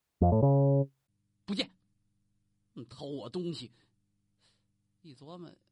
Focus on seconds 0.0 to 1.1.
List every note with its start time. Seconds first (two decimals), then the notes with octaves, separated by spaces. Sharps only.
0.21 F2
0.32 A2
0.42 C#3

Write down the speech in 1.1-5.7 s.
不见。偷我东西，一琢磨，